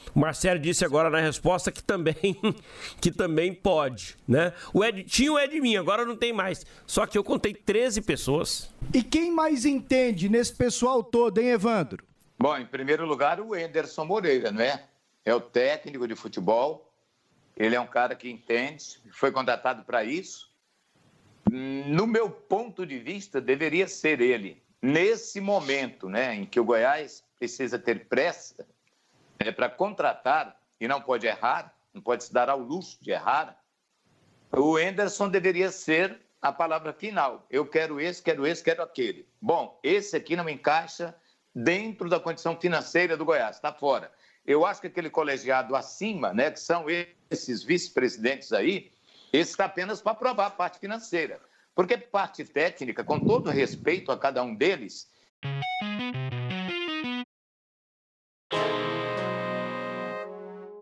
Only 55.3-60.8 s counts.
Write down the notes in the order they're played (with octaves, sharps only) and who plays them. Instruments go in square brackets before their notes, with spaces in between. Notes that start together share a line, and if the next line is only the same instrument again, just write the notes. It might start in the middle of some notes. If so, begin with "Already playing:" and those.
[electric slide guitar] C#3
F#5
G#3
B3
C3
B2
F#3
F4
D#4
B3
[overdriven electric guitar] B2 E3 [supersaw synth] D#3 E4 A4 [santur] G#3 [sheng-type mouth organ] C5 D#5
[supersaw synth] F#3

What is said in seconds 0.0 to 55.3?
Marcelo disse agora na resposta que também que também pode, né? O Ed, tinha o Edminho, agora não tem mais. Só que eu contei 13 pessoas. E quem mais entende nesse pessoal todo, hein, Evandro? Bom, em primeiro lugar, o Enderson Moreira, não é? É o técnico de futebol. Ele é um cara que entende, foi contratado para isso. No meu ponto de vista, deveria ser ele nesse momento né, em que o Goiás precisa ter pressa é, para contratar e não pode errar, não pode se dar ao luxo de errar, o Enderson deveria ser a palavra final. Eu quero esse, quero esse, quero aquele. Bom, esse aqui não encaixa dentro da condição financeira do Goiás, está fora. Eu acho que aquele colegiado acima, né, que são esses vice-presidentes aí, esse está apenas para aprovar a parte financeira. Porque parte técnica, com todo respeito a cada um deles,